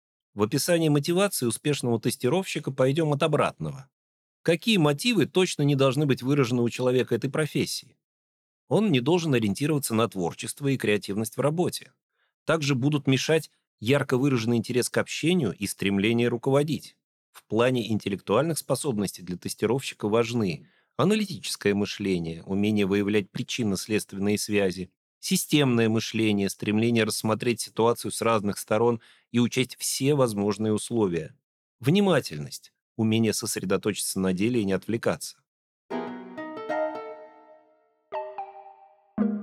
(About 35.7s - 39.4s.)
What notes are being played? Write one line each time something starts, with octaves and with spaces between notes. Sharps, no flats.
F3 B3 E4 G4 G#4 A#4
F#3
D#4
A4
D#4 D#5 F5 F#5 A5
A4
G4 D#5 A5
G5
G#3 A#3 G4 A#4